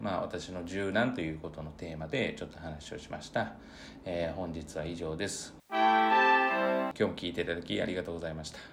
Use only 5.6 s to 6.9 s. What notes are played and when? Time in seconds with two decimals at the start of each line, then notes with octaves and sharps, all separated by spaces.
5.71 A3 E4 G4 G5
6.09 C4 G4 A5
6.47 G3 C4 E4 C5